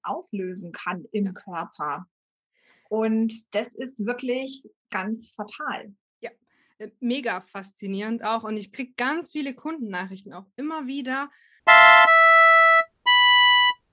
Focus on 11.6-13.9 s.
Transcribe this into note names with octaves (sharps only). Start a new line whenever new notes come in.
E5 F5 A5 C6
E5
B5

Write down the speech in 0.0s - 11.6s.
auslösen kann im Körper. Und das ist wirklich ganz fatal. Ja, äh, mega faszinierend auch. Und ich kriege ganz viele Kundennachrichten auch immer wieder,